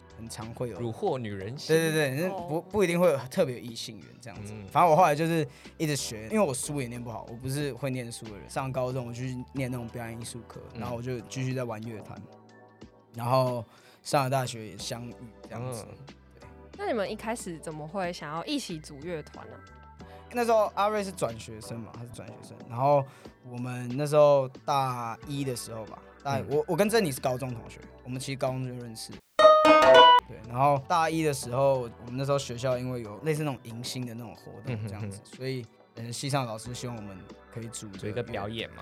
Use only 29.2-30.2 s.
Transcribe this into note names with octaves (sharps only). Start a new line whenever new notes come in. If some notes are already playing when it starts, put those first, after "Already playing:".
D#5
D#4
C3
B4